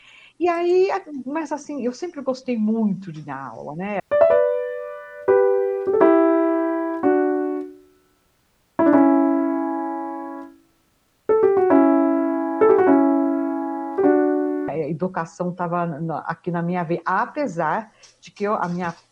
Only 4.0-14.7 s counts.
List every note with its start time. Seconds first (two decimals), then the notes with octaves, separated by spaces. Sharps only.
4.11 D5
4.21 E5
4.30 B4 D5
5.28 G4 B4
5.87 G4
5.93 A4
6.00 E4 G4
7.03 D4 F#4
8.79 E4
8.86 D4
8.93 C#4 E4
11.29 A4
11.43 G4
11.57 F#4
11.70 C#4 E4
12.61 A4
12.69 G4
12.78 F#4
12.87 C#4 E4
13.98 G4
14.03 D4 F#4